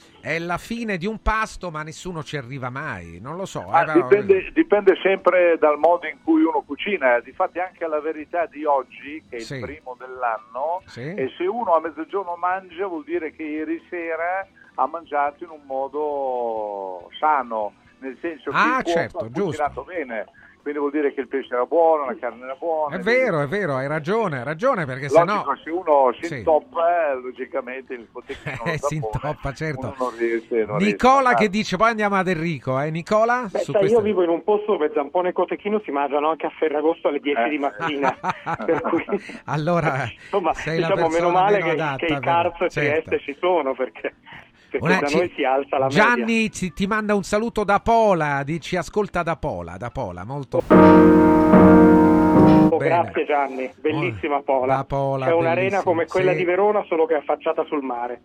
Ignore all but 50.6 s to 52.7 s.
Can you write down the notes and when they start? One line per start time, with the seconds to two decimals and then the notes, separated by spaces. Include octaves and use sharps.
50.70 F#2 F3 A#3 D#4
51.53 F#2 F3 A#3 D#4
52.35 G#2 D#3 F#3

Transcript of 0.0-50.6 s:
è la fine di un pasto, ma nessuno ci arriva mai. Non lo so. Ma eh, però- dipende, dipende sempre dal modo in cui uno cucina. Difatti anche la verità di oggi, che è Sì. il primo dell'anno, Sì. e se uno a mezzogiorno mangia vuol dire che ieri sera ha mangiato in un modo sano, nel senso che Ah, il certo, ha giusto. cucinato bene. Quindi vuol dire che il pesce era buono, la carne era buona. È vero, è vero, hai ragione, hai ragione, perché se no... se uno si Sì. intoppa, eh, logicamente il cotechino Eh, si intoppa, certo. non riesce, non riesce Nicola a che dice, poi andiamo ad Enrico, eh? Nicola? Beh, su sai, questa- io vivo in un posto dove zampone e cotechino si mangiano anche a Ferragosto alle 10 di mattina. per cui, Allora, insomma, sei la diciamo, meno persona male meno che, adatta, che i e Certo. Trieste ci sono perché Una- da ci- noi si alza la media. Gianni ci- ti manda un saluto da Pola, di- ci ascolta da Pola, da Pola, molto